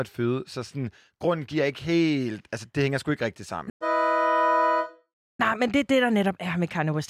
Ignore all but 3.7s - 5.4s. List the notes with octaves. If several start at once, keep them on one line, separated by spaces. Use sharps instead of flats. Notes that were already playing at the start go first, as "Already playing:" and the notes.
E4 B4 D#5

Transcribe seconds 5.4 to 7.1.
Nej, men det er det, der netop er med Kanye West.